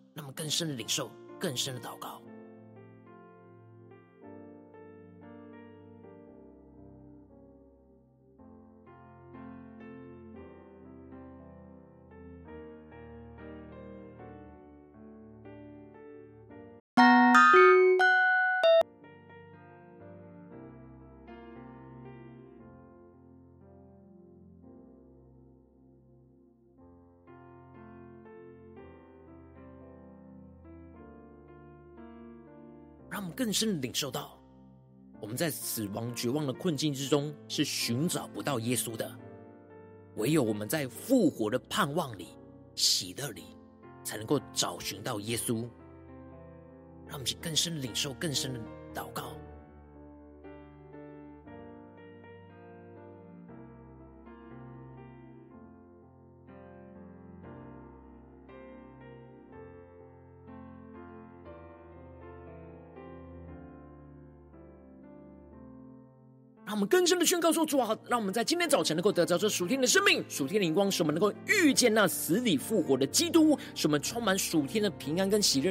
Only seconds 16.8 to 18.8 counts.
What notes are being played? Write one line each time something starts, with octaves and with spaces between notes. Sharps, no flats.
B3 F#5 A#5 A#6
D#6 F6 G6 A6
F#4 C#7
F#5 F#6
E5